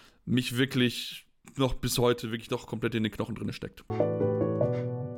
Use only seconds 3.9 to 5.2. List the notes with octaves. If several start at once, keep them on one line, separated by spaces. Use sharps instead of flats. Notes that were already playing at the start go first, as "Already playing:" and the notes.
Already playing: A2 F#4 A4
E3 B4 D5
A2 G4 B4
E3 A4 C#5
B2 B4 D5
B2